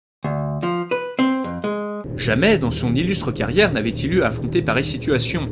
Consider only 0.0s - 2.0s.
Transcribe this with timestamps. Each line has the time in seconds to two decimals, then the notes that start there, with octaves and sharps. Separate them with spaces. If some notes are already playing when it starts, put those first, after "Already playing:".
0.24 D2
0.63 F3
0.91 B4
1.19 C4
1.44 F2
1.64 G#3